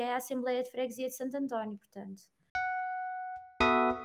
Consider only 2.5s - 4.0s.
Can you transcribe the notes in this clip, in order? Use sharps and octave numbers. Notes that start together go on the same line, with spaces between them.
F#5
B3 F#4 A4 B4 E5 D#6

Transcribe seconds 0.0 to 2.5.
é a Assembleia de Freguesia de Santo António, portanto,